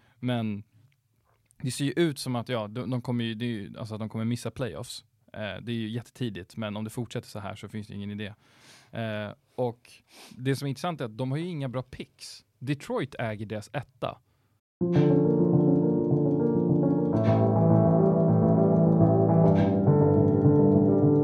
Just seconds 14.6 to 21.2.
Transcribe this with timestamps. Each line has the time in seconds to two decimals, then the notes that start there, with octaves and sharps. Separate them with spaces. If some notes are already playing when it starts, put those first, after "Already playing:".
14.81 F3
14.95 D3
15.10 C#4
15.25 A#3
15.39 F3
15.53 D3
15.68 C#4
15.82 A#3
15.96 F3
16.11 D3
16.25 C#4
16.40 A#3
16.55 F3
16.69 D3
16.83 C#4
16.98 A#3
17.13 A2
17.27 A1
17.41 G3
17.56 E3
17.70 A2
17.84 A1
17.99 G3
18.13 E3
18.28 A2
18.42 A1
18.57 G3
18.71 E3
18.86 A2
19.00 A1
19.15 G3
19.29 E3
19.44 G2
19.58 A1
19.72 G3
19.87 D3
20.01 G2
20.15 A1
20.31 G3
20.44 D3
20.59 G2
20.74 A1
20.88 G3
21.02 D3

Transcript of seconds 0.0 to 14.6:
Men det ser ju ut som att ja, de, de kommer ju, det är ju, alltså att de kommer missa playoffs. Eh, det är ju jättetidigt, men om det fortsätter så här så finns det ingen idé. Eh, och det som är intressant är att de har ju inga bra picks. Detroit äger deras etta.